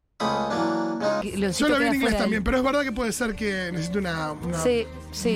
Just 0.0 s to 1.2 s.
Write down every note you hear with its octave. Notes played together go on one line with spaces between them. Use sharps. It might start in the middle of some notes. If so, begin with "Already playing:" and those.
C#2 C#3 A3 C4 B5 D#6
E3 F#3 A#3 D4
C#3 G#3 D#4 F4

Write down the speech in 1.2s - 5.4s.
Yo lo vi en inglés también, ahí. pero es verdad que puede ser que necesite una, una Sí, sí.